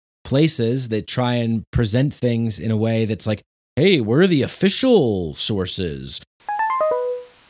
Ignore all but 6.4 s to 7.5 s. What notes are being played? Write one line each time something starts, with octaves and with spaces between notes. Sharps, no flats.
G#5
A5
C6
D#5
B4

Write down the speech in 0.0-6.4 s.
places that try and present things in a way that's like, hey, we're the official sources.